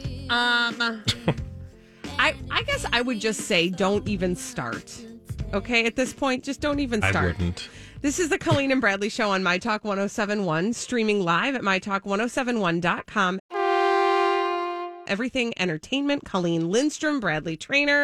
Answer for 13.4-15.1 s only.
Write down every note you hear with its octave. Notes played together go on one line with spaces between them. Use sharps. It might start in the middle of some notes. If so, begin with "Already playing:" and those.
F4 G4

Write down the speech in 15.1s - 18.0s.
Everything entertainment. Colleen Lindstrom, Bradley Traynor.